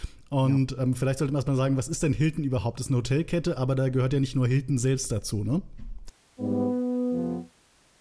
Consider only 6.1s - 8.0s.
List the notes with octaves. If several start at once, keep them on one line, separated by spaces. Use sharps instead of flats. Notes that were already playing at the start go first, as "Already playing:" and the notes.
G#2 G3 B3
F2 C3 F3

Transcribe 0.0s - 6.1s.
Und ja. ähm, vielleicht sollte man erstmal sagen, was ist denn Hilton überhaupt? Das ist eine Hotelkette, aber da gehört ja nicht nur Hilton selbst dazu, ne?